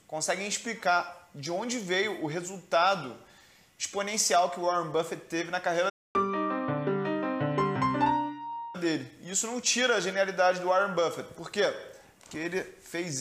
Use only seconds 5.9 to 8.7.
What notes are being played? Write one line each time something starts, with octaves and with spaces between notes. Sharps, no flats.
G3 D6
D#4
C4
D3
G3
D#4
C4
D3
G3 C6
C3
C6
D4
A5
A#5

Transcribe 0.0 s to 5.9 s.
conseguem explicar de onde veio o resultado exponencial que o Warren Buffett teve na carreira